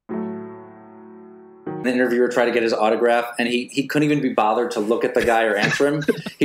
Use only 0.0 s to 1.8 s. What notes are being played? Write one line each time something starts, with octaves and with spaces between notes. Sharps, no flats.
A2 F#3 A3
D#3 F#3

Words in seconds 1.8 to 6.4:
the interviewer tried to get his autograph, and he he couldn't even be bothered to look at the guy or answer him. he